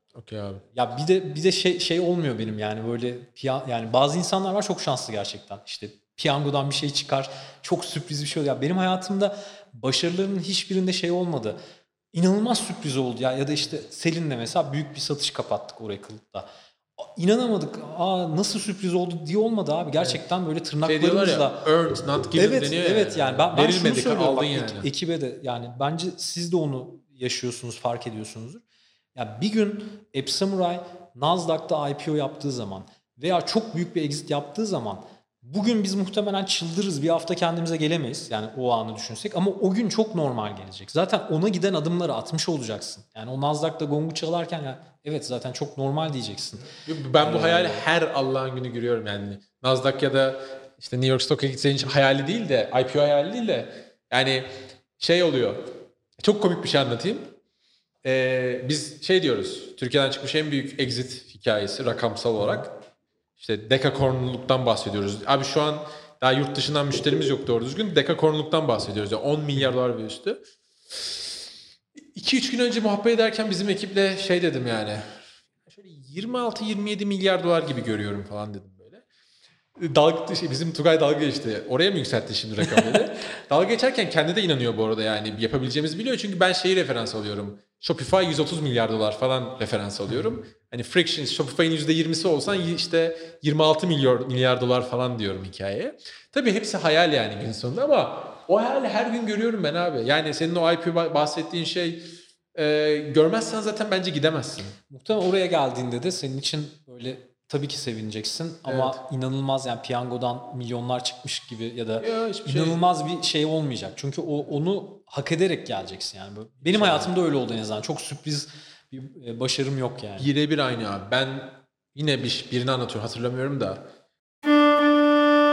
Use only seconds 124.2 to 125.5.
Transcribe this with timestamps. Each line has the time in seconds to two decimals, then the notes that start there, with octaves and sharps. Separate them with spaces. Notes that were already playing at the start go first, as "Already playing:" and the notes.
124.45 D4
124.81 D4